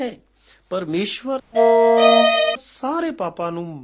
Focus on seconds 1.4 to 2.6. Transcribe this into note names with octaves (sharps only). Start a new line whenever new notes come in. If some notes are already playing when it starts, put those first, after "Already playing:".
A#3 E5
D#5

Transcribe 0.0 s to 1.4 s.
ਹੈ। ਪਰਮੇਸ਼ਵਰ